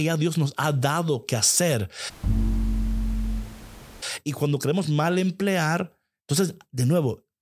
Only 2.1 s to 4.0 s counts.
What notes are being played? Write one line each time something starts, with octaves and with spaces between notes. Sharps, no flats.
F#1 A2